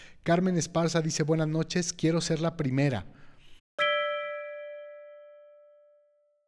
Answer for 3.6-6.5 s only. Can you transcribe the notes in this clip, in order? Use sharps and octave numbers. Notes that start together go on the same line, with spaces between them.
D5 E6 G#6 B6 D7 G7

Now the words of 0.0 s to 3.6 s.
Carmen Esparza dice, buenas noches, quiero ser la primera.